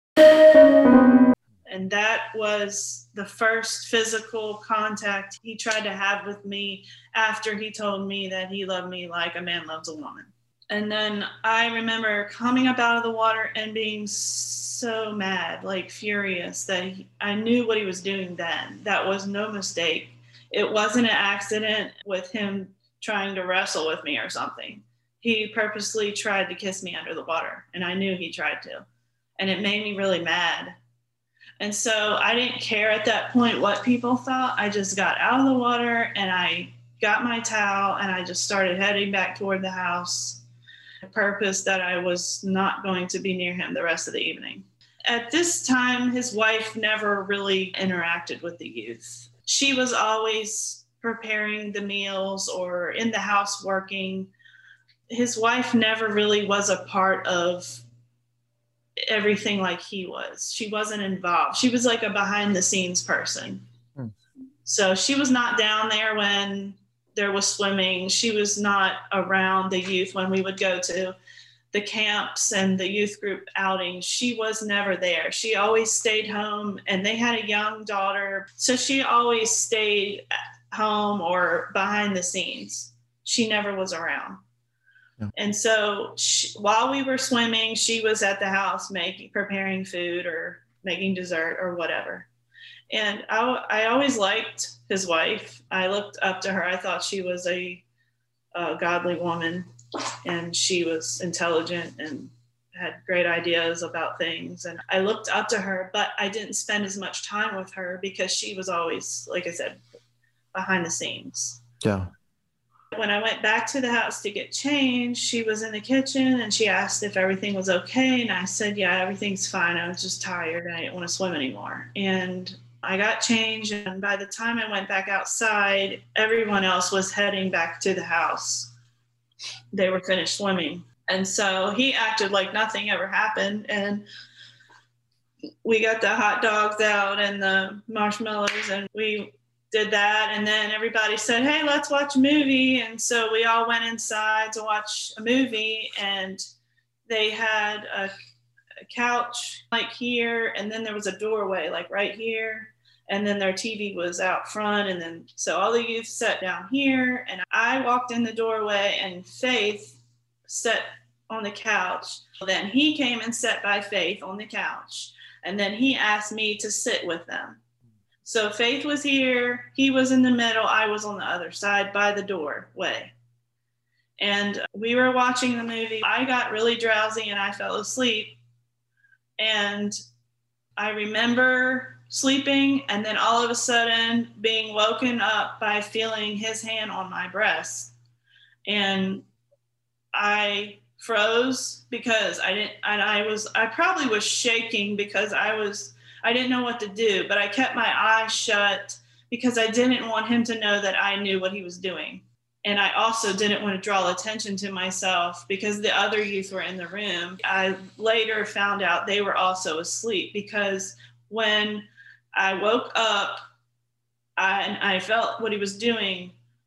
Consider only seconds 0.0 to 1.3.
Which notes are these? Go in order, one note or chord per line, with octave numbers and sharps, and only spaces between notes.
D#4 D#5
C#4
B3
C4